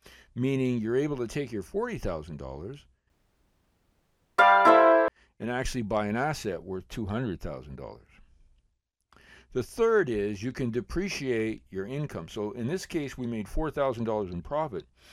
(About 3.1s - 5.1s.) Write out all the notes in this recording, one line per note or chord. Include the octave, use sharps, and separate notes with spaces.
G3 G4 D5 F5
E4 A4 C5 E5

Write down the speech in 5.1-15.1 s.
and actually buy an asset worth $200,000. The third is you can depreciate your income. So in this case, we made $4,000 in profit,